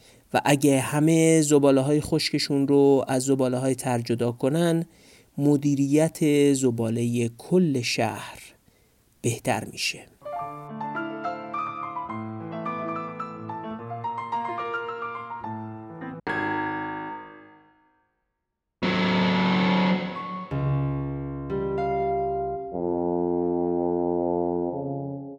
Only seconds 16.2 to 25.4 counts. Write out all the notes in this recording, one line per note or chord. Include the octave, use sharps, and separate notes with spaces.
G#1 G#6
F#3 C4
C#6
C#2
G3
F5
F2
C#3